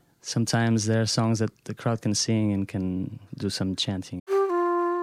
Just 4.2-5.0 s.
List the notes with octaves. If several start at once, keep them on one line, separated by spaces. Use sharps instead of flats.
G4
G4
F4